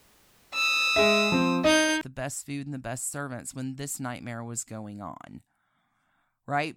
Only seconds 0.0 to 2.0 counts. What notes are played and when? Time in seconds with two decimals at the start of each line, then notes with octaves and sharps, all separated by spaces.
0.54 D#6 E6
0.96 G#3 G#4 E5
1.32 F3 C4
1.64 D#4 D#5 G6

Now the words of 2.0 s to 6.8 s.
the best food and the best servants when this nightmare was going on? Right?